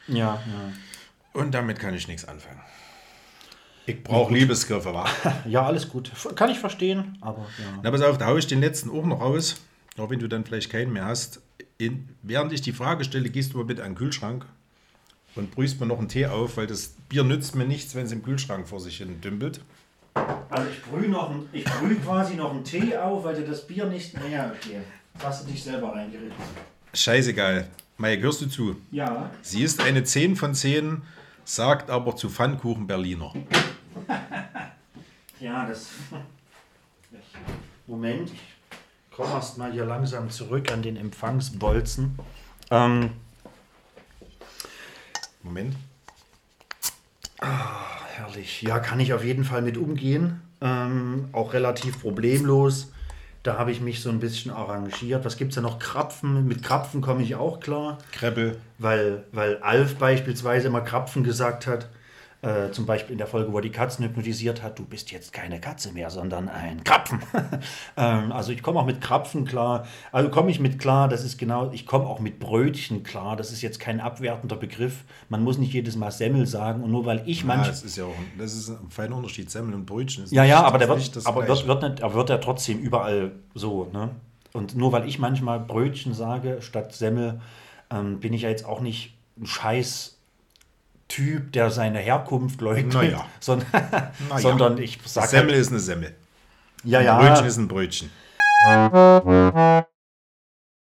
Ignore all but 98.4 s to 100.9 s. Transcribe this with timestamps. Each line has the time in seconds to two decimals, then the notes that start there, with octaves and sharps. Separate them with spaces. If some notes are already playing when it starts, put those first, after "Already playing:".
Already playing: G#5
98.62 A2
98.93 F#3
99.24 F#2
99.54 E3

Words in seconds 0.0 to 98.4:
Ja, ja. Und damit kann ich nichts anfangen. Ich brauche Liebesgriffe, wa? ja, alles gut. Kann ich verstehen, aber ja. Na, pass auf, da haue ich den letzten auch noch raus. Auch wenn du dann vielleicht keinen mehr hast. In, während ich die Frage stelle, gehst du mal bitte an den Kühlschrank und brühst mir noch einen Tee auf, weil das Bier nützt mir nichts, wenn es im Kühlschrank vor sich hin dümpelt. Also ich brühe noch, ein- ich brühe quasi noch einen Tee auf, weil dir das Bier nicht mehr. Okay. Hast du dich selber reingeritten? Scheißegal. Mike, hörst du zu? Ja. Sie ist eine 10 von 10, sagt aber zu Pfannkuchen Berliner. Ja, das. Moment, ich komme erst mal hier langsam zurück an den Empfangsbolzen. Ähm, Moment. Herrlich. Ja, kann ich auf jeden Fall mit umgehen. Ähm, auch relativ problemlos. Da habe ich mich so ein bisschen arrangiert. Was gibt es da noch? Krapfen. Mit Krapfen komme ich auch klar. Kreppel. weil, weil Alf beispielsweise immer Krapfen gesagt hat, äh, zum Beispiel in der Folge, wo er die Katzen hypnotisiert hat, du bist jetzt keine Katze mehr, sondern ein Krapfen. ähm, also ich komme auch mit Krapfen klar. Also komme ich mit klar, das ist genau, ich komme auch mit Brötchen klar. Das ist jetzt kein abwertender Begriff. Man muss nicht jedes Mal Semmel sagen. Und nur weil ich Ja, manchmal... das ist ja auch ein, das ist ein feiner Unterschied. Semmel und Brötchen ist Ja, nicht- ja, aber der wird, aber wird, wird, nicht, aber wird er trotzdem überall so. Ne? Und nur weil ich manchmal Brötchen sage statt Semmel, ähm, bin ich ja jetzt auch nicht ein scheiß Typ, der seine Herkunft leugnet, Naja. sondern, Na ja. sondern ich sage Semmel ist eine Semmel. ja, Ein ja, Brötchen ist ein Brötchen.